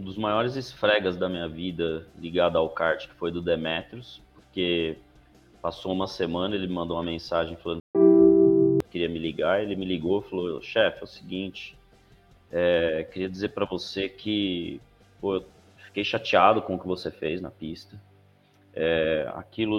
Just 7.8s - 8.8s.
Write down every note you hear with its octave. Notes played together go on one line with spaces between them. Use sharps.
F#3 E4 G4
C#2
C#3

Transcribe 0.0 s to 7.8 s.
um dos maiores esfregas da minha vida ligado ao kart, que foi do Demetrius, porque Passou uma semana, ele me mandou uma mensagem falando